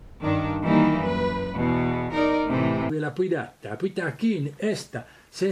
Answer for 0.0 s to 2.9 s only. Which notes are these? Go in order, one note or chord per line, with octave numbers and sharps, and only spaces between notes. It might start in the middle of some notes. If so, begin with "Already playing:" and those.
G2 D#3 D4
D#3 E3 G3 A#3 D#4
F#2 B4
E2 B2
D#4 A#4 D5
A2 C3 E3